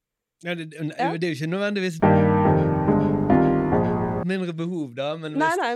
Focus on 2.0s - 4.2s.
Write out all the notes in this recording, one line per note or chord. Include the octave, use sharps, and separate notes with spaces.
G2 D#3 G3 A#3 G4
F2 C3 D#3
G1 G2 D3 G#3
C2 C3 D#3 F4
A#1 G#2 F3 G#3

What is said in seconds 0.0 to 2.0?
ja, det, det, det er jo ikke nødvendigvis